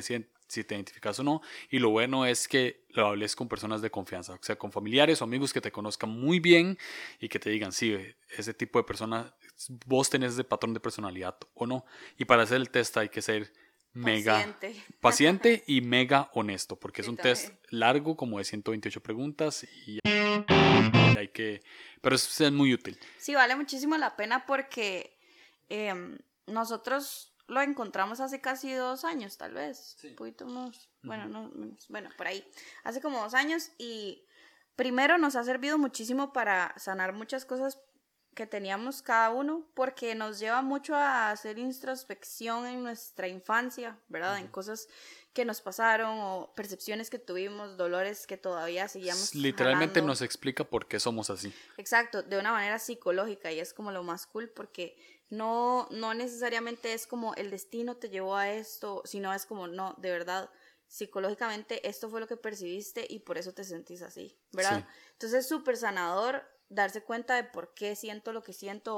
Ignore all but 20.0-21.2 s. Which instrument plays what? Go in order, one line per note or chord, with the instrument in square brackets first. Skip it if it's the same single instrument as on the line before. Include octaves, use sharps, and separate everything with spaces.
[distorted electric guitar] G#3
[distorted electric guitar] D#2 [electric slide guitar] F#3 C#4 G4
[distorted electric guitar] A2
[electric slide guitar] A#2 E3 [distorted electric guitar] C4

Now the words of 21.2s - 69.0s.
hay que, pero es, es muy útil. Sí, vale muchísimo la pena porque em, nosotros lo encontramos hace casi dos años, tal vez. Un poquito más. Bueno, no, bueno, por ahí. Hace como dos años y primero nos ha servido muchísimo para sanar muchas cosas que teníamos cada uno, porque nos lleva mucho a hacer introspección en nuestra infancia, ¿verdad? En cosas que nos pasaron o percepciones que tuvimos, dolores que todavía seguíamos. Literalmente nos explica por qué somos así. Exacto, de una manera psicológica y es como lo más cool porque no, no necesariamente es como el destino te llevó a esto, sino es como, no, de verdad, psicológicamente esto fue lo que percibiste y por eso te sentís así, ¿verdad? Entonces es súper sanador darse cuenta de por qué siento lo que siento